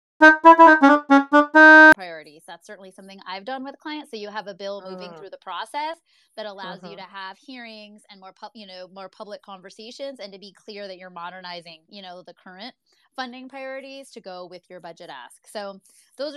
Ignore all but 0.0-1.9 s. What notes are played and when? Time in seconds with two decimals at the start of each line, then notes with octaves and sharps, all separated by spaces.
0.22 D#4
0.45 E4
0.59 E4
0.66 D#4
0.82 C#4
0.88 D4
1.10 C#4
1.33 D4
1.55 D#4